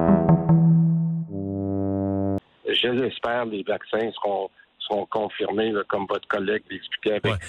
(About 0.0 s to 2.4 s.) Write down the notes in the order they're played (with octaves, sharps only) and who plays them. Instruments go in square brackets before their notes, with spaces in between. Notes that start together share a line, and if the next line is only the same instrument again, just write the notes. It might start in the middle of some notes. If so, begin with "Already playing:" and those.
Already playing: [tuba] E2
[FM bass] G3
E3
E3
[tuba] G2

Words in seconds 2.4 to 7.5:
j'espère, les vaccins seront, seront confirmés, là, comme votre collègue l'expliquait avec, Ouais.